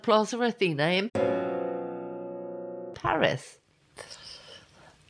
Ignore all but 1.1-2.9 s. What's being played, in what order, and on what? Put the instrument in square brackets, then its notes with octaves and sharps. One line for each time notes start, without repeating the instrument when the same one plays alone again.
[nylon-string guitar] B2 F3 F#3 C4 C#4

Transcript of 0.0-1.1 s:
Plaza Athénée in